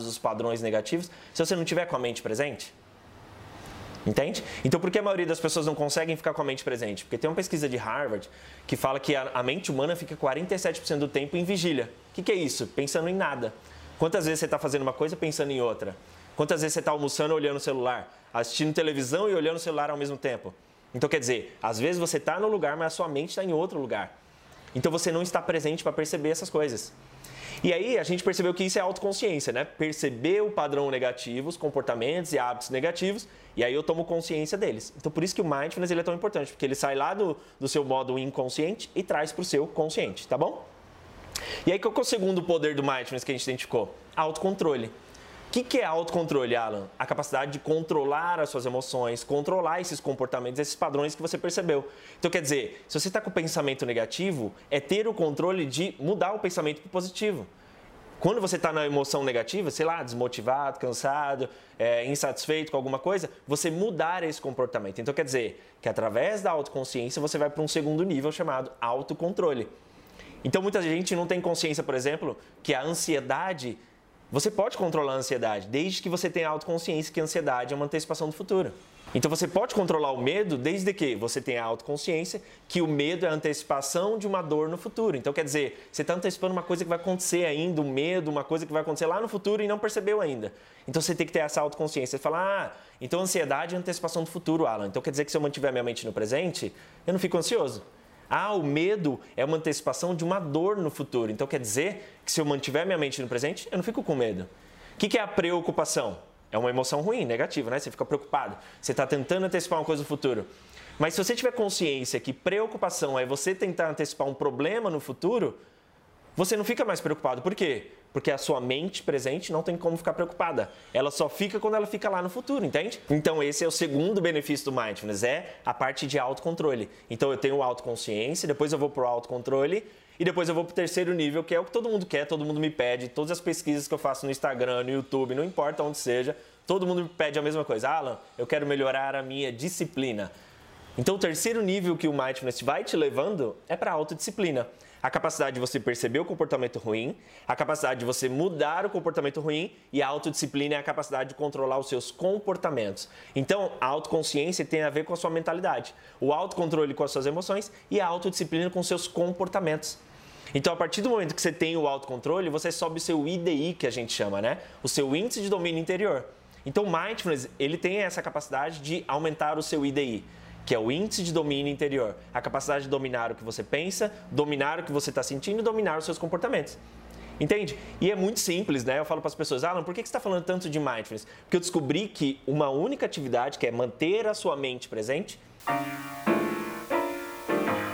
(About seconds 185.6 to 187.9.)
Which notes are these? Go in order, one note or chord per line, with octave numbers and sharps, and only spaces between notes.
C#3 D4 F5 A#5 D6
A#2 E3 F3 G#3 A3 D4
C#4 D4 F4 A#4 E5 B5
D#3 F3 G3 A3 D4
G#1 F2 G#2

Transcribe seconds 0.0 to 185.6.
os padrões negativos, se você não tiver com a mente presente? Entende? Então por que a maioria das pessoas não conseguem ficar com a mente presente? Porque tem uma pesquisa de Harvard que fala que a, mente humana fica 47% do tempo em vigília. O que, que é isso? Pensando em nada. Quantas vezes você está fazendo uma coisa pensando em outra? Quantas vezes você está almoçando olhando o celular? Assistindo televisão e olhando o celular ao mesmo tempo? Então quer dizer, às vezes você está no lugar, mas a sua mente está em outro lugar. Então você não está presente para perceber essas coisas. E aí a gente percebeu que isso é autoconsciência, né? Perceber o padrão negativo, os comportamentos e hábitos negativos, e aí eu tomo consciência deles. Então por isso que o mindfulness ele é tão importante, porque ele sai lá do, do seu modo inconsciente e traz para o seu consciente, tá bom? E aí qual que é o segundo poder do mindfulness que a gente identificou? Autocontrole. O que, que é autocontrole, Alan? A capacidade de controlar as suas emoções, controlar esses comportamentos, esses padrões que você percebeu. Então, quer dizer, se você está com pensamento negativo, é ter o controle de mudar o pensamento para positivo. Quando você está na emoção negativa, sei lá, desmotivado, cansado, é, insatisfeito com alguma coisa, você mudar esse comportamento. Então, quer dizer que através da autoconsciência você vai para um segundo nível chamado autocontrole. Então, muita gente não tem consciência, por exemplo, que a ansiedade você pode controlar a ansiedade, desde que você tenha autoconsciência que a ansiedade é uma antecipação do futuro. Então você pode controlar o medo desde que você tenha autoconsciência que o medo é a antecipação de uma dor no futuro. Então quer dizer, você está antecipando uma coisa que vai acontecer ainda, um medo, uma coisa que vai acontecer lá no futuro e não percebeu ainda. Então você tem que ter essa autoconsciência. Você fala, ah, então ansiedade é antecipação do futuro, Alan. Então quer dizer que se eu mantiver minha mente no presente, eu não fico ansioso. Ah, o medo é uma antecipação de uma dor no futuro. Então quer dizer que se eu mantiver minha mente no presente, eu não fico com medo. O que, é a preocupação? É uma emoção ruim, negativa, né? Você fica preocupado. Você está tentando antecipar uma coisa no futuro. Mas se você tiver consciência que preocupação é você tentar antecipar um problema no futuro, você não fica mais preocupado. Por quê? Porque a sua mente presente não tem como ficar preocupada. Ela só fica quando ela fica lá no futuro, entende? Então esse é o segundo benefício do mindfulness, é a parte de autocontrole. Então eu tenho autoconsciência, depois eu vou pro autocontrole e depois eu vou pro terceiro nível, que é o que todo mundo quer, todo mundo me pede, todas as pesquisas que eu faço no Instagram, no YouTube, não importa onde seja, todo mundo me pede a mesma coisa. Alan, eu quero melhorar a minha disciplina. Então o terceiro nível que o mindfulness vai te levando é para autodisciplina a capacidade de você perceber o comportamento ruim, a capacidade de você mudar o comportamento ruim e a autodisciplina é a capacidade de controlar os seus comportamentos. Então, a autoconsciência tem a ver com a sua mentalidade, o autocontrole com as suas emoções e a autodisciplina com os seus comportamentos. Então, a partir do momento que você tem o autocontrole, você sobe o seu IDI, que a gente chama, né? O seu índice de domínio interior. Então, mindfulness, ele tem essa capacidade de aumentar o seu IDI que é o índice de domínio interior, a capacidade de dominar o que você pensa, dominar o que você está sentindo e dominar os seus comportamentos. Entende? E é muito simples, né? Eu falo para as pessoas, Alan, por que você está falando tanto de mindfulness? Porque eu descobri que uma única atividade, que é manter a sua mente presente,